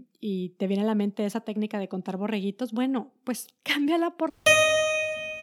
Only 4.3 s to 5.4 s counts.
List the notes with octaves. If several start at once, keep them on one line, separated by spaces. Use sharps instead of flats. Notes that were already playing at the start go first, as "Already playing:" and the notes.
D#5